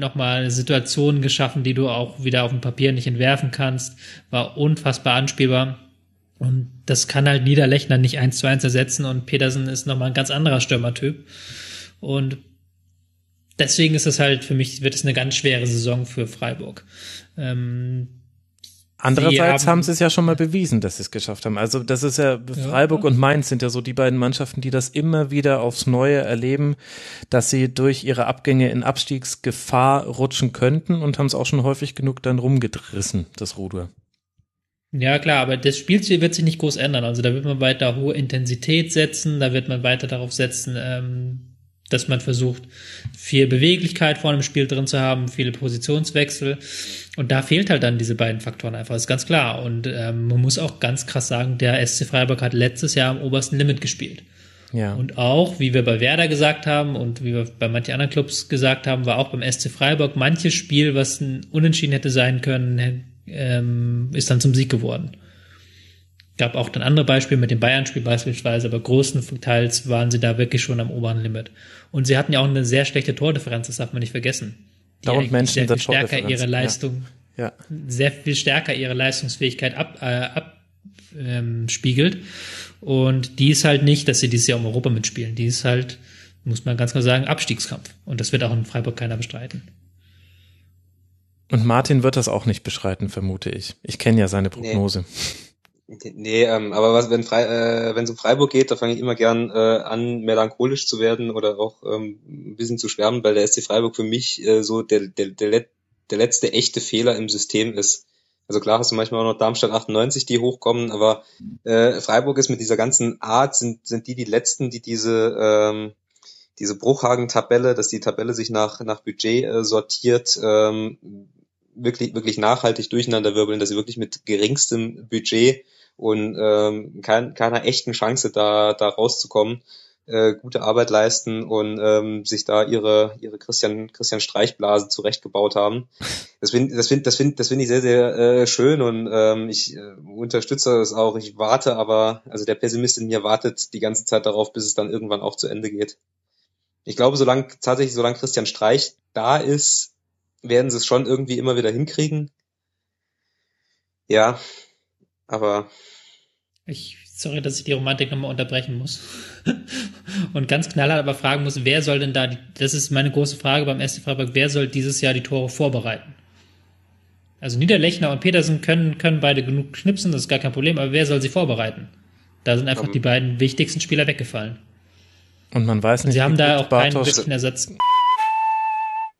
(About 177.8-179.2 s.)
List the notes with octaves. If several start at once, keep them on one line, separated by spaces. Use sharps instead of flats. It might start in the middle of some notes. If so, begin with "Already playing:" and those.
Already playing: B5
A5